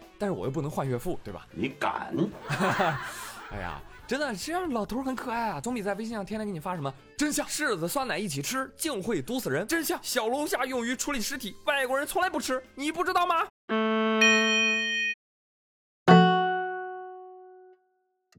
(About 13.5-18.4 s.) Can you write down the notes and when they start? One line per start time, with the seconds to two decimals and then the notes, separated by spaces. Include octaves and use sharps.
13.70 A3
14.21 A#6 D#7 G7
16.08 F3 A3 F#4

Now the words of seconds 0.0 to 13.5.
但是我又不能换岳父，对吧？你敢？哎呀，真的这样老头很可爱啊，总比在微信上天天给你发什么真相柿子酸奶一起吃，竟会毒死人。真相小龙虾用于处理尸体，外国人从来不吃，你不知道吗？